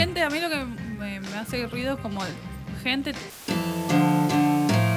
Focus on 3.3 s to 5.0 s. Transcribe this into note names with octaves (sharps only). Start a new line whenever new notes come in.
F2 E3 A4
D2 D3 F3
F2 D3 F3
A2 F3 A#4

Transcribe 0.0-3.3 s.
gente, a mí lo que me, me hace ruido es como gente,